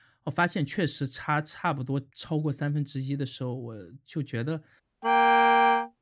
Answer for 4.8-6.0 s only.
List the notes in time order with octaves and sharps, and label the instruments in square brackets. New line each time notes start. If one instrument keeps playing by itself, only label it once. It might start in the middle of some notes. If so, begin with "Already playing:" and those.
[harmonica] A#3 G5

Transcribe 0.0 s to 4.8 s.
我发现确实差差不多超过三分之一的时候，我就觉得